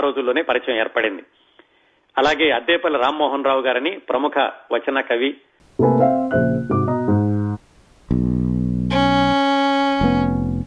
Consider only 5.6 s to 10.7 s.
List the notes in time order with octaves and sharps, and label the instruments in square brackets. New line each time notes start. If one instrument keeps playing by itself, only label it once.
[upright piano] C3 A3 A#3 A4 B4 G#5
C4 C5 E5 F5 G5
A#1 C#3 C5 E5 F#6
G#2 C3 F#4 D6
B2 D#5 A#5 D#6
G#2
[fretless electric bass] B1
[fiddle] C#4
[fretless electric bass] F1 B3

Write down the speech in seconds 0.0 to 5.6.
రోజుల్లోనే పరిచయం ఏర్పడింది. అలాగే అద్దేపల్లి రామ్మోహన్ రావు గారని ప్రముఖ వచన కవి